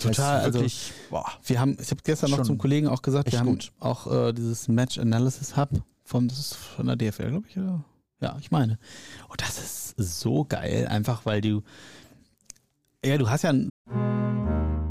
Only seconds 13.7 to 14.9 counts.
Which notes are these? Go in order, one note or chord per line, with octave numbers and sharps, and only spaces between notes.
B2 G#3
D#2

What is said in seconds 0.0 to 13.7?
total. Also Wirklich, boah. wir haben, ich habe gestern noch zum Kollegen auch gesagt, wir haben gut. auch äh, dieses Match Analysis Hub von, das ist von der DFL, glaube ich, oder? Ja, ich meine. Und das ist so geil, einfach weil du, ja, du hast ja einen